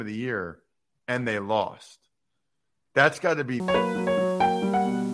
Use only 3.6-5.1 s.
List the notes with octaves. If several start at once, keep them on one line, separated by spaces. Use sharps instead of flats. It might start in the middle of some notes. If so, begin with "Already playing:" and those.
Already playing: F#3
C#5
A#3 B4
F#3
C#5
F#3
A#3 G5
G3
F#5
B2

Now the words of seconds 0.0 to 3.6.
of the year and they lost. That's got to be